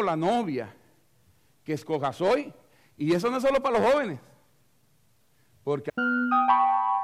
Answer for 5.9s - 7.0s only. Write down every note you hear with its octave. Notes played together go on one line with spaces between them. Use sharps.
B3 F6 F#6
G5 D#6
G5 A5 B5 C#6